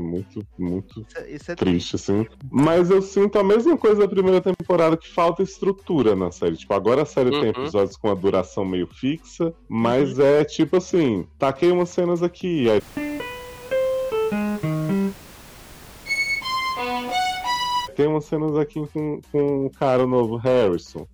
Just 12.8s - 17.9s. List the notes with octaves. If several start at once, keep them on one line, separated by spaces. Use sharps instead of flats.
D4
B4
C5
A4
G#3
D#3
G3
C#7
C6
B3
F#5
B5